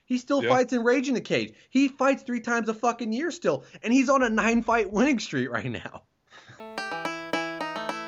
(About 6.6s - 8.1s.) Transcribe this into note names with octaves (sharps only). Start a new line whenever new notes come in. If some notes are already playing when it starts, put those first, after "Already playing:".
Already playing: A3
G4
E3
E4
E3 E4
D#4
A3
E4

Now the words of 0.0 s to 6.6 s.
He still Yeah. fights in Rage in the Cage. He fights three times a fucking year still, and he's on a nine fight winning streak right now.